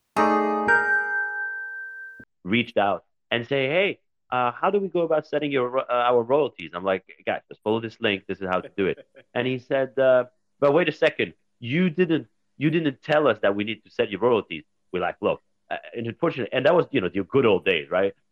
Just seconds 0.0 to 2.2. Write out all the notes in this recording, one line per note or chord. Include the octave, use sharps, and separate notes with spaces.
A3 D#4 G#4 D5
A#4 G6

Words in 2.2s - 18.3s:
reached out and say, "Hey, uh, how do we go about setting your uh, our royalties?" I'm like, "Guys, just follow this link. This is how to do it." and he said, uh, "But wait a second, you didn't you didn't tell us that we need to set your royalties." We're like, "Look," uh, and unfortunately, and that was you know the good old days, right?